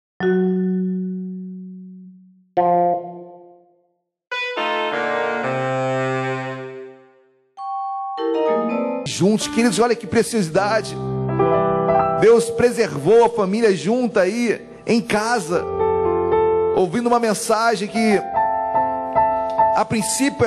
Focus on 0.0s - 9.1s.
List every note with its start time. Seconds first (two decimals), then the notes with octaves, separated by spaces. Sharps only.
0.20 F#3 F#4
2.57 F3
4.32 B4
4.57 A3 D#4 F4 A4
4.92 A#2 D3 A#3 D#4
5.44 C3
7.57 G5 C#6
8.17 E4 G4 A4 A#4 A5
8.34 D#4 A#4 D#5 F#5 A#5
8.46 F#3 A3 A#3 G#4 G#5 D#6
8.69 C4 B4 C5 D5 A5 E6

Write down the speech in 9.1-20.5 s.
juntos. Queridos, olha que preciosidade. Deus preservou a família junta aí em casa, ouvindo uma mensagem que a princípio